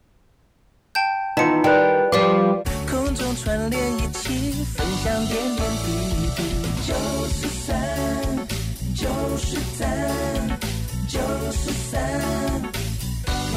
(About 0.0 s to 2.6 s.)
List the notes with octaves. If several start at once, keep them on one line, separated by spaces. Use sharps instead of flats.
G5 A5 G6
D#3 E3 B3 D#4 F4 A5 C#7
D#3 G3 F4 B4 G5
F3 G3 G4 B4 D5 F5 D6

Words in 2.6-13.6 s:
空中串联一起，分享点点滴滴。九十三，九十三，九十三，你